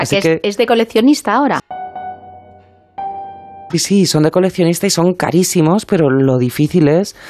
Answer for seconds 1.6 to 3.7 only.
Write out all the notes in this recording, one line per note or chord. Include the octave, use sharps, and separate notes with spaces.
F#5
F#5
G5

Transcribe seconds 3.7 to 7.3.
Sí, sí, son de coleccionista y son carísimos, pero lo difícil es.